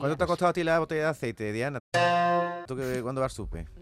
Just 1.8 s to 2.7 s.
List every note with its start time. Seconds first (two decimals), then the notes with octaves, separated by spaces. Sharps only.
1.94 F3 F4